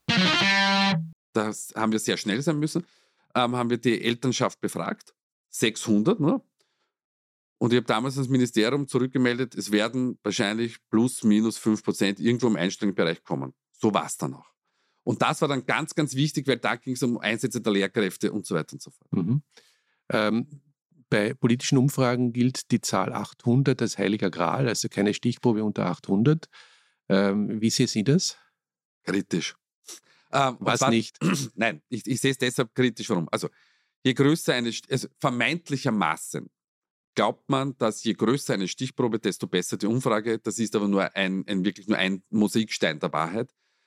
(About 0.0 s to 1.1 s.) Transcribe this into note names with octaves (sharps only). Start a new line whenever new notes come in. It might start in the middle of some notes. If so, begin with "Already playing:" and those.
A#3
F#3
D#4
F4
G3